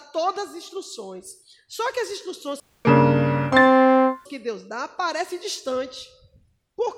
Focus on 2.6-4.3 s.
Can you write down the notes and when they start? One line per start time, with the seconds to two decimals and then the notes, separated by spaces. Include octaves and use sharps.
2.85 G2 C#3 A#3
3.52 C4 C6 A6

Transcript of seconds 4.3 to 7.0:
que Deus dá parecem distantes. Por